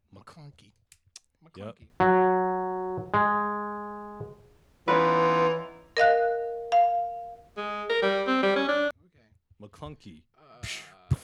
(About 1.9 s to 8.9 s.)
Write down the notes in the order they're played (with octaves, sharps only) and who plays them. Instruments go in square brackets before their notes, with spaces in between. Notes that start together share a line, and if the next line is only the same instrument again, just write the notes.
[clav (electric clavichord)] F#3
G#3
[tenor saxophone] E3 [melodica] B3 D#4 F4 [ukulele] C#4 B4
[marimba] A#4 D#5 F5 F#6
F5
[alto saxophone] G#3
A#4
G3
C4
G3
C#4
D4